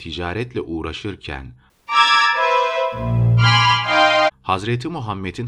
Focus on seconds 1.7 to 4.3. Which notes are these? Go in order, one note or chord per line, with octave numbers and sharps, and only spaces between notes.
A#5 D6 E6 G#6 A6
B4 C5 E5
A#1
G#5 B5 C6 D6 F6
D#4 D#5 F5 G5 C6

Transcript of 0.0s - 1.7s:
ticaretle uğraşırken